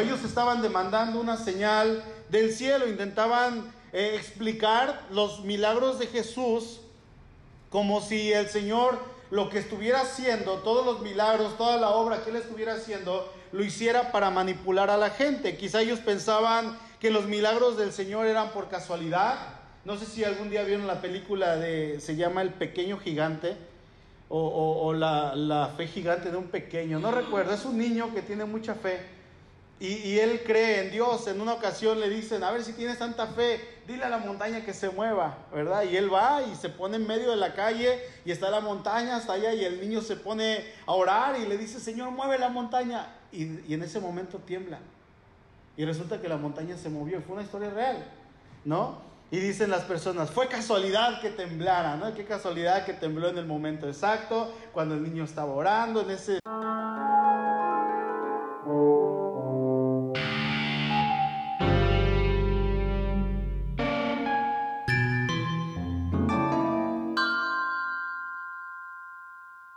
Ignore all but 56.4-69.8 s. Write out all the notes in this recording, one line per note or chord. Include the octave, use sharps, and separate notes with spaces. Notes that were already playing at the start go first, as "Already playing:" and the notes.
A3
A3
F5
C#3
E3
G#5
D#4
F4
A4
G4
B4
C#3
D3
G3
C3
D2
G#5
G5
G1 C#3 F3 G3
A#3 C#4 D5
G#5
B2 G#6 A6 D7
E3 C6
F2
C#3 F#3 A3 B3 D#4
E4 C#5 D5 G5 A5 D6
A#3 C#4 E4 D#5 F5
C6 D6 F6 G6